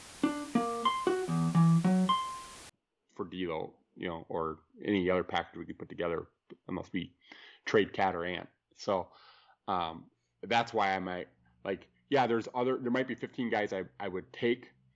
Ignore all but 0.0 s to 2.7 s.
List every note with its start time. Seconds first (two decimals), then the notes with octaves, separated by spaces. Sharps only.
0.23 D4
0.55 A#3
0.85 C6
1.07 F#4
1.28 E2
1.55 E3
1.84 F#3
2.09 C6